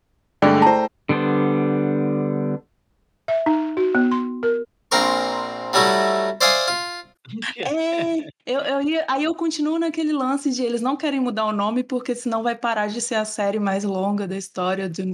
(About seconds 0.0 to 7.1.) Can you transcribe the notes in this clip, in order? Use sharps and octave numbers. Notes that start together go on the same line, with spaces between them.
G2 D3 G#3 A3 G#4 D5 G5
E4 C5 A5 A#5
D3 G3 B3 D4 C5
E5
D#4
F#4
B3
C6
A#4
A#1 A#2 C4 A#4 C#6
F#3 G3 A3 E4 F#4
C5 D5 E5 F5 G#5 D#6
F4